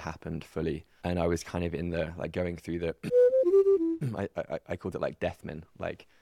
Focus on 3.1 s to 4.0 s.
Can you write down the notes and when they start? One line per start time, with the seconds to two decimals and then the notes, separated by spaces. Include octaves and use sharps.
3.11 B4
3.31 C5
3.44 F4
3.52 G4
3.65 G4
3.78 E4